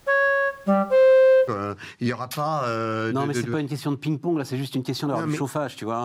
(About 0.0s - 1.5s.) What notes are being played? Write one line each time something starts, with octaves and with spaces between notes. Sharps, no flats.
C#5
G3
C5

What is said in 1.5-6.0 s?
euh, il y aura pas. euh, non, de- mais c'est de- pas une question de ping-pong, là, c'est juste une question d'avoir du mais- chauffage, tu vois.